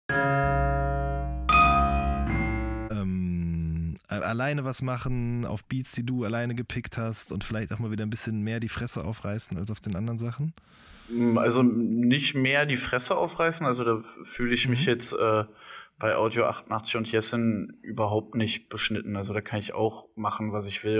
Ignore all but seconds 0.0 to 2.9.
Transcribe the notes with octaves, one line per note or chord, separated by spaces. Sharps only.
C#3 G#6
B1
C#2 D#6 D#7
A2 C7